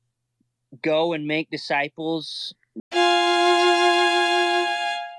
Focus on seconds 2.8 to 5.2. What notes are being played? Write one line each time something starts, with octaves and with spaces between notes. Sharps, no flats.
F4 F5 G#5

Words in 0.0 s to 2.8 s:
go and make disciples